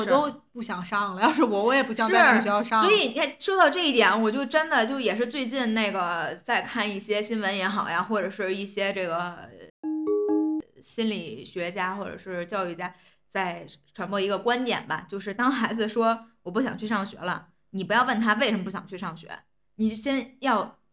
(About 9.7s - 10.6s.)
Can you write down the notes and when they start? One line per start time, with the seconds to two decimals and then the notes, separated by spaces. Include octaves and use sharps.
9.84 D#4
10.07 G#4
10.29 D#4